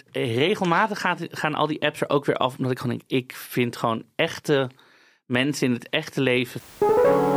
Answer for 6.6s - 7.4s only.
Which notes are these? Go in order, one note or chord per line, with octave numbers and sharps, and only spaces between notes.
G#4
A4
B4
D3 F#3 C#4 C#5